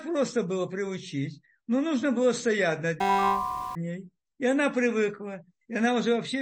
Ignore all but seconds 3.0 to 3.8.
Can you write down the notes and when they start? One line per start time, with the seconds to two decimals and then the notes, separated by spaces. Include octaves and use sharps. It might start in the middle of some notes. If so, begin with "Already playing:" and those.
Already playing: G3 F#5
3.09 B5
3.19 D6
3.23 C6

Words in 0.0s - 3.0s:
просто было приучить, но нужно было стоять над